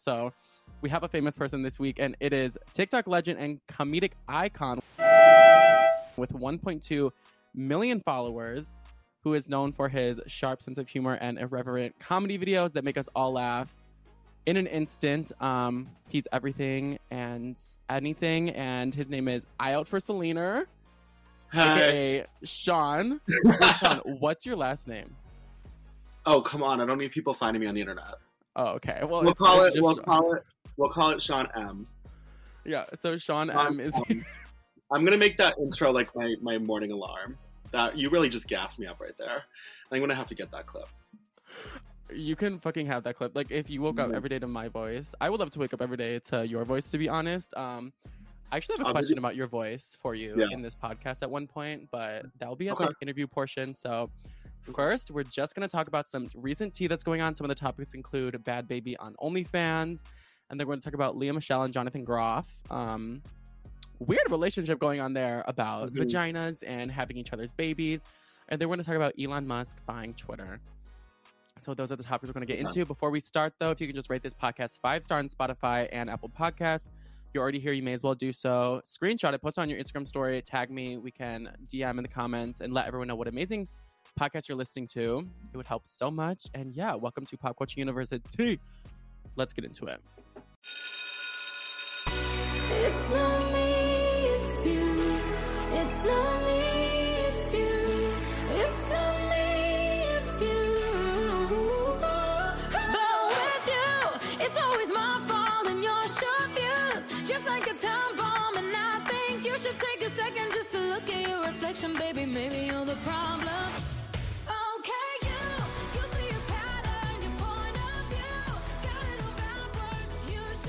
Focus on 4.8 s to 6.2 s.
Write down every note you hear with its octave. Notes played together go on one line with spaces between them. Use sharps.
E5 G5